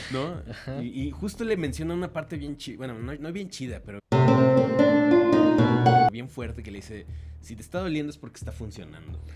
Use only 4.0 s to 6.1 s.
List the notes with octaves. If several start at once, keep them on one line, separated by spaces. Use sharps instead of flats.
C3
C4
C4
D4
F4
D#4
B2
F#5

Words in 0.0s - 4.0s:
¿No? Y, y justo le menciona una parte bien chida, bueno, no, no bien chida, pero